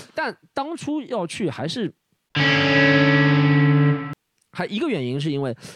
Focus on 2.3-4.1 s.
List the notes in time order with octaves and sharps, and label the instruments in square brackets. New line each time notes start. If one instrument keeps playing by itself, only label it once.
[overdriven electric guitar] D3 C#4